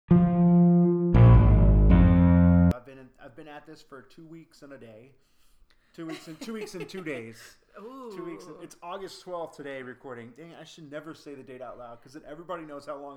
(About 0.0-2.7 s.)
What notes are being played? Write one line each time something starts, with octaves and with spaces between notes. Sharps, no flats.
F3
A#1
G#1
F2